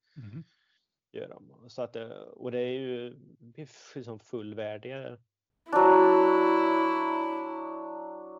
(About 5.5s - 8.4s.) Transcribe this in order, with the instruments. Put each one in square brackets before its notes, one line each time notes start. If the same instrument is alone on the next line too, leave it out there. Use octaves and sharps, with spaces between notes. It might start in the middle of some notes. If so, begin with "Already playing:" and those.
[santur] F#3 D4 [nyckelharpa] E4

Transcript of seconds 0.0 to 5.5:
Mm. Gör de. Så att, eh, och det är ju liksom fullvärdiga